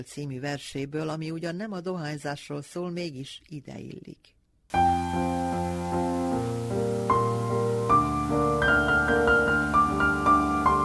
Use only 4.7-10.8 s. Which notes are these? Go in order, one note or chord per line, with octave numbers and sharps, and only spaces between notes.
F2 G5
F3 C4
F2
F3 C4
A#2
G3
A#3
A#2 C6
G3 A#3
D2 D6
D3 A#3 D4
G6
D2 F6
F6
D3 A#3 D4 G6
F6
D2 F6
D6
D3 G3
F6
D2 D6
D3 G3 C6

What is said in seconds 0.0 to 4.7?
című verséből, ami ugyan nem a dohányzásról szól, mégis ideillik.